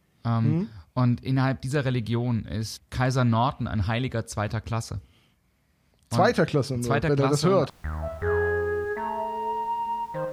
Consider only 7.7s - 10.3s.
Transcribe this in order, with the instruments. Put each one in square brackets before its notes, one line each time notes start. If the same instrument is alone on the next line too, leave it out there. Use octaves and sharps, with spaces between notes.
[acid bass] D#2
[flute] E5
[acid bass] F2 [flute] G#4
[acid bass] A3 [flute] A#5
[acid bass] D#3 [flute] C5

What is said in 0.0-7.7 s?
Ähm, Und innerhalb dieser Religion ist Kaiser Norton ein Heiliger zweiter Klasse. Zweiter Klasse, nur, Zweiter wenn Klasse, das hört.